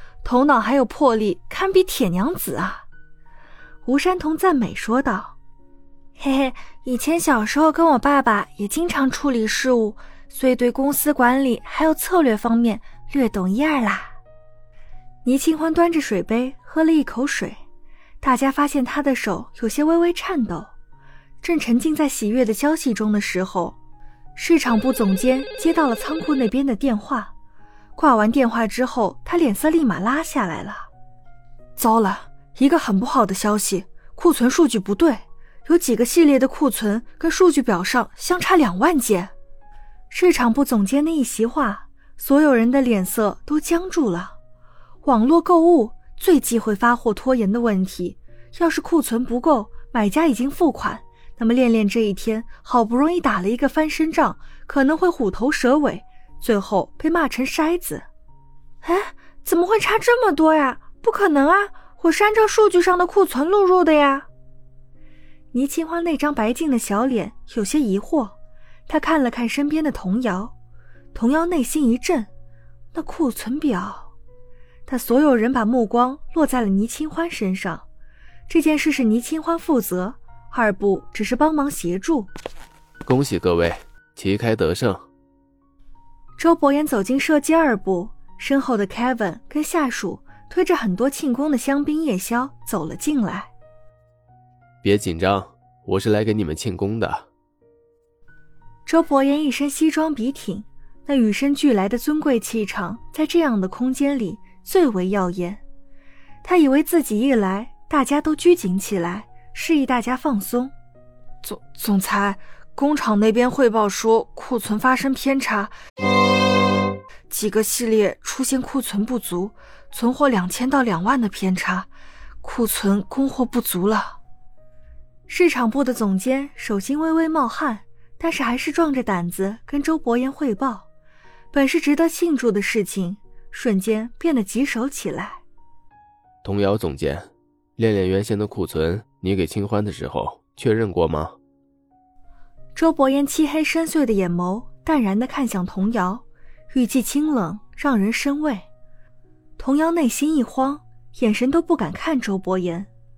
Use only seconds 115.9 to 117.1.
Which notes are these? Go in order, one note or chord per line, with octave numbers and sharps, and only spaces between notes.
G2 B3 C5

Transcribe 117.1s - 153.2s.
几个系列出现库存不足，存货两千到两万的偏差，库存供货不足了。市场部的总监手心微微冒汗，但是还是壮着胆子跟周伯言汇报。本是值得庆祝的事情，瞬间变得棘手起来。童瑶总监，恋恋原先的库存，你给清欢的时候确认过吗？周伯言漆黑深邃的眼眸淡然地看向童瑶，语气清冷，让人生畏。童瑶内心一慌，眼神都不敢看周伯言。